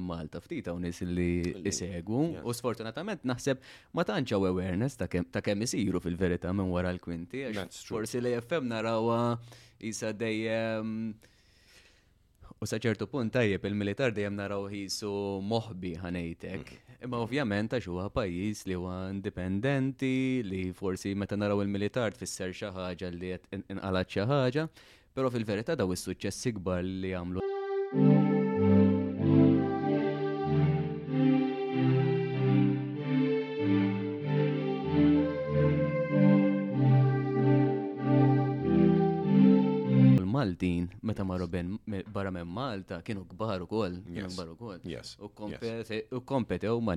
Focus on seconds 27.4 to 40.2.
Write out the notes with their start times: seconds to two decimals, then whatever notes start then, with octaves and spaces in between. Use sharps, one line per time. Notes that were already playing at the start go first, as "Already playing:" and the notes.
Already playing: G4
27.91 D3 G3 C4 A4
28.54 G2 G3 C4
29.16 G2 D3 A3 C4 E4
29.48 G4
29.79 D3 A3 D4
30.42 E2 D3 A3
31.05 D3 C4 G4
31.67 C3 E3 C4
32.30 C3 G3 D4
32.92 D3 C4 A4
33.55 A2 G3 D4
34.19 D3 G3 C4 A4
34.50 G4
34.80 E2 D3 A3 D4 A4
35.13 C5
35.43 E2 D3 A3 C5
35.75 C5
36.07 D3 G3 D4
36.69 C3 A3 D4 G4
37.33 C3 A3 D4
37.95 C3 A3 D4 G4
38.58 E2 E3 G3 G4
39.20 D3 G3 C4 A4
39.82 C3 G3 C4 C5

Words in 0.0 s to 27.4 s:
Malta ftit hawn nies li isegwu u sfortunatament naħseb ma tantxaw awareness ta' kemm isiru fil-verità minn wara l-kwinti forsi li FM narawa isa dejjem U saċertu punt tajjeb il-militar dejjem naraw ħisu moħbi ħanejtek. Imma ovvjament għax huwa pajjiż li huwa indipendenti, li forsi meta naraw il-militar tfisser xi ħaġa li qed inqalat xi ħaġa, però fil-verità daw is-suċċessi kbar li għamlu